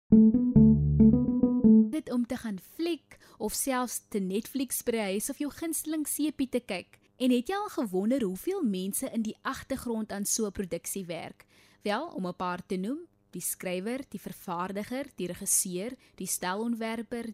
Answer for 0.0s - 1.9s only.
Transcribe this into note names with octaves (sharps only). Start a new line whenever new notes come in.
A3
B3
D2 D3 A3
A3
B3
B3
B3
A3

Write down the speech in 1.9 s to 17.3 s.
dit om te gaan fliek of selfs te Netflix by die huis of jou gunsteling seepie te kyk? En het jy al gewonder hoeveel mense in die agtergrond aan so 'n produksie werk? Wel, om 'n paar te noem, die skrywer, die vervaardiger, die regisseur, die stelontwerper,